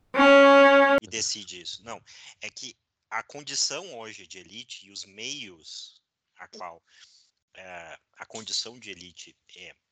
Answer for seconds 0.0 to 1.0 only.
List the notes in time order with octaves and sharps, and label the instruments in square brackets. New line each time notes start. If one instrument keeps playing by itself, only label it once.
[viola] C#4